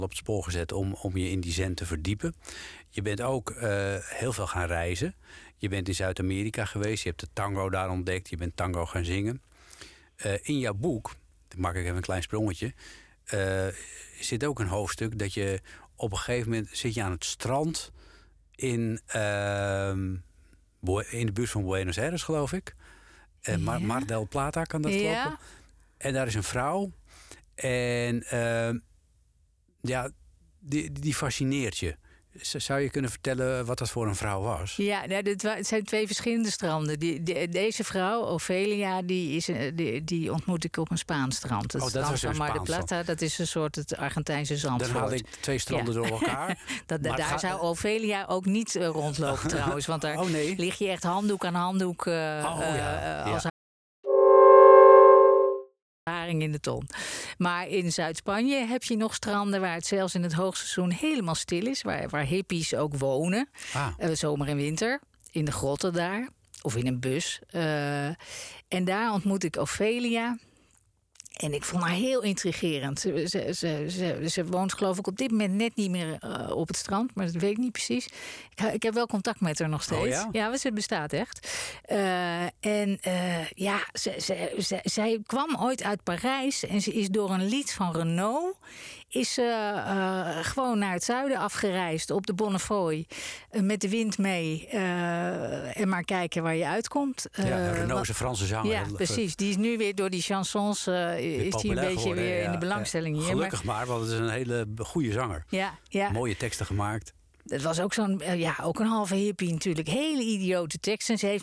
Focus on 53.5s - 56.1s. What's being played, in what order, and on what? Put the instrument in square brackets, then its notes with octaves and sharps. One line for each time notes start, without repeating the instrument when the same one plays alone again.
[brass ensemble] G4 A4 C5 C#5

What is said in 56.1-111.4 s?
haring in de ton. Maar in Zuid-Spanje heb je nog stranden waar het zelfs in het hoogseizoen helemaal stil is. Waar, waar hippies ook wonen. Ah. Eh, zomer en winter. In de grotten daar. Of in een bus. Eh, en daar ontmoet ik Ophelia. En ik vond haar heel intrigerend. Ze, ze, ze, ze, woont geloof ik op dit moment net niet meer eh, op het strand. Maar dat weet ik niet precies. Ik, ik heb wel contact met haar nog steeds. Oh ja? ja, ze bestaat echt. Eh, en eh, ja, ze, ze, ze- zij kwam ooit uit Parijs. En ze is door een lied van Renault... is gewoon naar het zuiden afgereisd op de Bonnefoy. met de wind mee. en maar kijken waar je uitkomt. Ja, Renault is een Franse zanger. ja, precies. Die is nu weer door die chansons is die een beetje geworden, weer in de belangstelling hier. Gelukkig maar, want het is een hele goede zanger. Ja, ja. Mooie teksten gemaakt. Het was ook zo'n, eh, ja, ook een halve hippie natuurlijk. Hele idiote teksten. Ze heeft